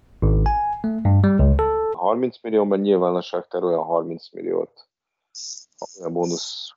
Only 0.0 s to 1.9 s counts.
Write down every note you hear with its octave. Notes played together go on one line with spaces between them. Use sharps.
G#1
G#5
A3
G2
G3
C#2
A4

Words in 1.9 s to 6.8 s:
30 millióban, nyilván a Shakhtar olyan 30 milliót olyan bónusz